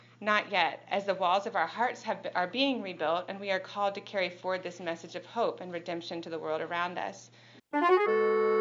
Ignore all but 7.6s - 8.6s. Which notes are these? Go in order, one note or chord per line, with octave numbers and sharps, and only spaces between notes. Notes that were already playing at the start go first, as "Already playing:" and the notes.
D4
F4
F#4
G#4
B2 G#3 F#4 A4